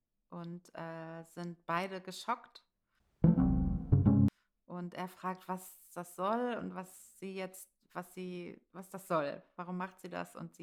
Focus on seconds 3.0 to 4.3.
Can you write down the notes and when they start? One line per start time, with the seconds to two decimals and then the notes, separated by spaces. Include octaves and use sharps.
3.24 E3 F3 G#3 A3
3.37 E1 C2 F#3 C4
3.92 G2 C#3
4.05 G2 C3 G#3 C#4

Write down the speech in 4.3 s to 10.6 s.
Und er fragt, was das soll und was sie jetzt, was sie, was das soll. Warum macht sie das? Und sie.